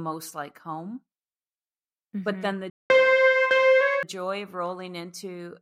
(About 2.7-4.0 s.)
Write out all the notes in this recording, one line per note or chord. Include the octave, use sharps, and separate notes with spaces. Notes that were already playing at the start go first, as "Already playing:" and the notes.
C5
C5
C#5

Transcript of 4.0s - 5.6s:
joy of rolling into